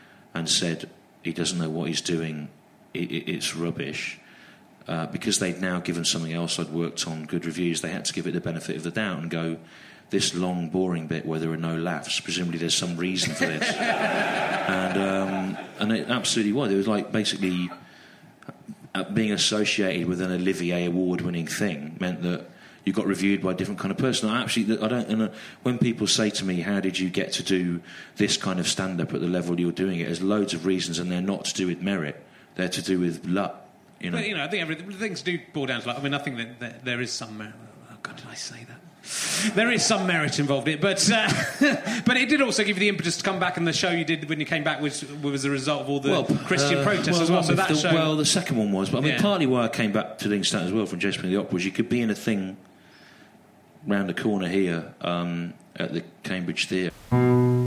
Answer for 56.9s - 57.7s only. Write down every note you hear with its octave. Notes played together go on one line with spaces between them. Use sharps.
B2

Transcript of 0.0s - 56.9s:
and said, he doesn't know what he's doing, it, it, it's rubbish. Uh, because they'd now given something else I'd worked on good reviews, they had to give it the benefit of the doubt and go, this long, boring bit where there are no laughs. Presumably, there's some reason for this, and um, and it absolutely was. It was like basically uh, being associated with an Olivier award-winning thing meant that you got reviewed by a different kind of person. I actually, I don't. And uh, when people say to me, "How did you get to do this kind of stand-up at the level you're doing it?" There's loads of reasons, and they're not to do with merit. They're to do with luck. You know. But, you know, I think everything, things do boil down to luck. I mean, I think that, that there is some merit. Oh God, did I say that? There is some merit involved in it, but uh, but it did also give you the impetus to come back, and the show you did when you came back was was a result of all the Christian uh, protests as well. So that the, show, well, the second one was, but I mean, Yeah. partly why I came back to doing as well from Jasper the Opera was you could be in a thing round the corner here um, at the Cambridge Theatre.